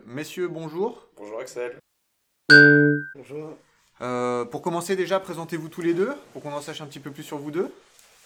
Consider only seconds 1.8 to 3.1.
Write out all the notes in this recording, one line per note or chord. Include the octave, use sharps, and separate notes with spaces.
D3 F#6 G6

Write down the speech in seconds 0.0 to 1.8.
Messieurs, bonjour. Bonjour Axel.